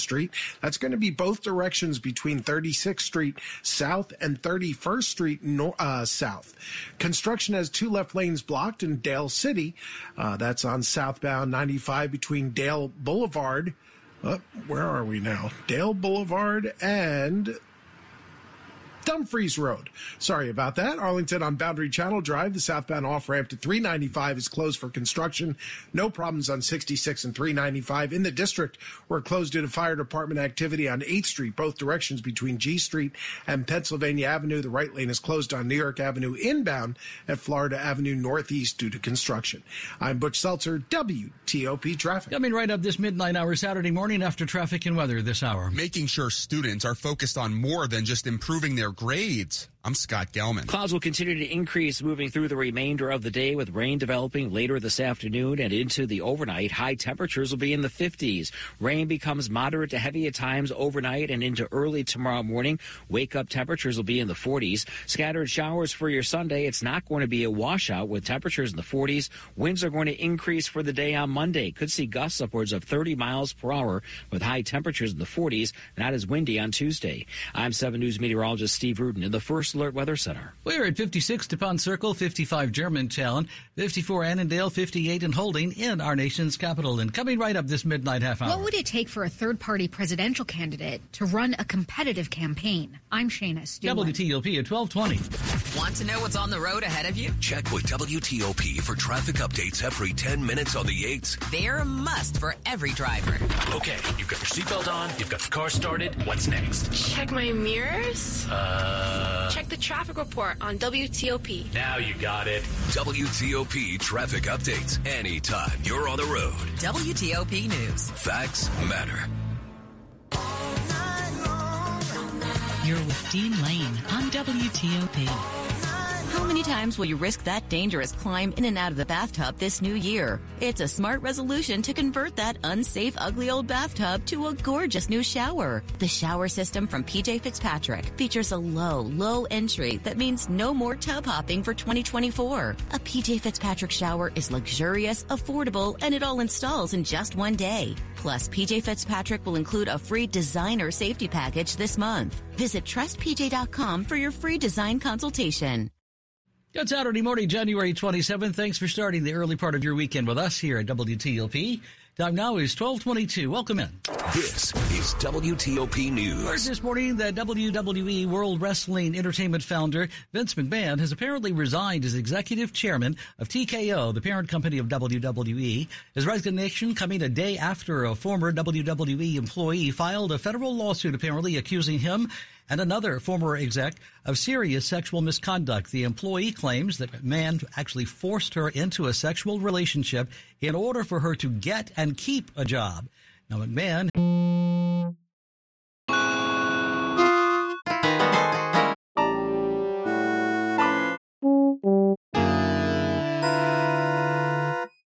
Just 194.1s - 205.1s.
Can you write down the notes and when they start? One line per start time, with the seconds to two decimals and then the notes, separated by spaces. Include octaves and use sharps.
194.17 F3
196.09 C4 E4 G#4 C#6 F#6
197.17 F4 D#6
197.86 E4 F4
198.03 D#3 G4 B4 G#5 A#5
198.19 G3 G#3 B3 F#4
198.32 G#3 A4 C5 G#5 A5
198.52 F#4 G#4
198.73 G3 G#3 A#3 C#4 E4 A#4
199.17 A1 F#3 G3 G4 D5 A5 A#5
200.05 A2 F#4
200.78 F3 C#4 B4 A5 B5 C6 D6
201.44 C#4
201.84 G3
202.35 F#2 D3 A#3 E4 G#4
203.42 F4 B4 A#5 D#7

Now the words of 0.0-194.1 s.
Street. That's going to be both directions between 36th Street South and 31st Street nor- uh, South. Construction has two left lanes blocked in Dale City. Uh, that's on southbound 95 between Dale Boulevard. Uh, where are we now? Dale Boulevard and Dumfries Road. Sorry about that. Arlington on Boundary Channel Drive, the southbound off ramp to 395 is closed for construction. No problems on 66 and 395 in the district. We're closed due to fire department activity on 8th Street, both directions between G Street and Pennsylvania Avenue. The right lane is closed on New York Avenue inbound at Florida Avenue Northeast due to construction. I'm Butch Seltzer, WTOP Traffic. Coming right up this midnight hour Saturday morning after traffic and weather this hour. Making sure students are focused on more than just improving their grades. I'm Scott Gelman. Clouds will continue to increase moving through the remainder of the day with rain developing later this afternoon and into the overnight. High temperatures will be in the 50s. Rain becomes moderate to heavy at times overnight and into early tomorrow morning. Wake up temperatures will be in the 40s. Scattered showers for your Sunday. It's not going to be a washout with temperatures in the 40s. Winds are going to increase for the day on Monday. Could see gusts upwards of 30 miles per hour with high temperatures in the 40s. Not as windy on Tuesday. I'm 7 News meteorologist Steve Rudin in the First Alert Weather Center. We're at 56 DuPont Circle, 55 Germantown, 54 Annandale, 58 in Holding in our nation's capital. And coming right up this midnight half hour. What would it take for a third party presidential candidate to run a competitive campaign? I'm Shayna Estulin. WTOP at 1220. Want to know what's on the road ahead of you? Check with WTOP for traffic updates every 10 minutes on the 8s. They're a must for every driver. Okay, you've got your seatbelt on, you've got the car started. What's next? Check my mirrors. Uh. Check the traffic report on WTOP. Now you got it. WTOP traffic updates anytime you're on the road. WTOP News. Facts matter. You're with Dean Lane on WTOP. How many times will you risk that dangerous climb in and out of the bathtub this new year? It's a smart resolution to convert that unsafe, ugly old bathtub to a gorgeous new shower. The shower system from PJ Fitzpatrick features a low, low entry that means no more tub hopping for 2024. A PJ Fitzpatrick shower is luxurious, affordable, and it all installs in just one day. Plus, PJ Fitzpatrick will include a free designer safety package this month. Visit trustpj.com for your free design consultation. Good Saturday morning, January 27th. Thanks for starting the early part of your weekend with us here at WTOP. Time now is 1222. Welcome in. This is WTOP News. Heard this morning the WWE World Wrestling Entertainment founder Vince McMahon has apparently resigned as executive chairman of TKO, the parent company of WWE. His resignation coming a day after a former WWE employee filed a federal lawsuit apparently accusing him and another former exec of serious sexual misconduct. The employee claims that McMahon actually forced her into a sexual relationship in order for her to get and keep a job. Now, McMahon